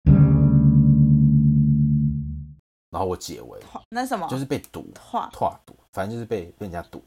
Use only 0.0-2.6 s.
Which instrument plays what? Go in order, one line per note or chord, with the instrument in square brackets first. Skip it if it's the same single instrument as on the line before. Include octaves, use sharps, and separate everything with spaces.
[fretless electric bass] D2 C#3 E3 G3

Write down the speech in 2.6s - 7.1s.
然后我解围，那什么就是被堵话跨赌，反正就是被被人家堵。